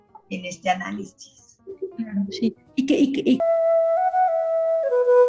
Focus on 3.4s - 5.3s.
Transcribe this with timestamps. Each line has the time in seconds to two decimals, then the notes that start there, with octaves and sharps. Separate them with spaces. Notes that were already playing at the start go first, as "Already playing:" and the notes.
Already playing: E5
3.97 F#5
4.12 F#5
4.28 E5
4.83 C#5
4.90 B4
5.06 B4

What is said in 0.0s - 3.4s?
en este análisis. Claro, sí. ¿Y, qué, y,